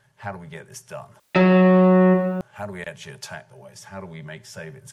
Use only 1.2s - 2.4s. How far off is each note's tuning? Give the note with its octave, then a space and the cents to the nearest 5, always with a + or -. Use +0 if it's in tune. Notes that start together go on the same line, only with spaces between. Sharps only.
F#3 -5